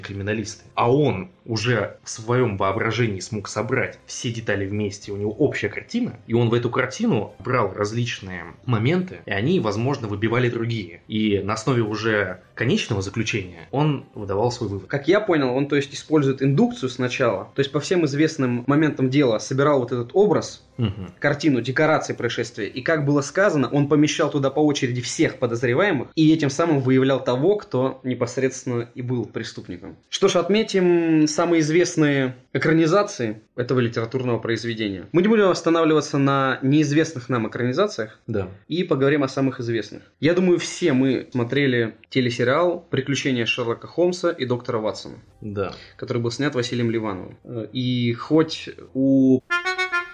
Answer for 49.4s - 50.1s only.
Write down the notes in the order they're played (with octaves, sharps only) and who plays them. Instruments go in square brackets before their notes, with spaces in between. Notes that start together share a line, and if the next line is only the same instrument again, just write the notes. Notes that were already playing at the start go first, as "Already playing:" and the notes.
[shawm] F4
F#4
F#4
F4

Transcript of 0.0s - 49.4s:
криминалисты. А он уже в своем воображении смог собрать все детали вместе, у него общая картина, и он в эту картину брал различные моменты, и они, возможно, выбивали другие. И на основе уже конечного заключения он выдавал свой вывод. Как я понял, он, то есть, использует индукцию сначала, то есть, по всем известным моментам дела собирал вот этот образ, Мгм. картину, декорации происшествия, и, как было сказано, он помещал туда по очереди всех подозреваемых, и этим самым выявлял того, кто непосредственно и был преступником. Что ж, отметим самые известные экранизации этого литературного произведения. Мы не будем останавливаться на неизвестных нам экранизациях, Да. и поговорим о самых известных. Я думаю, все мы смотрели телесериал «Приключения Шерлока Холмса и доктора Ватсона», Да. который был снят Василием Ливановым. И хоть у